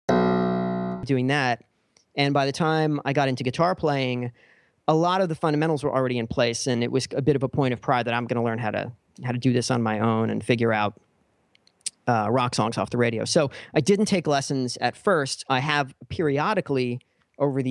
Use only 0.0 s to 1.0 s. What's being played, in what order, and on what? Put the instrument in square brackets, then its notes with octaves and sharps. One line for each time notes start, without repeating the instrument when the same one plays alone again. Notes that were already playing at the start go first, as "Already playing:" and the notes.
[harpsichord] B1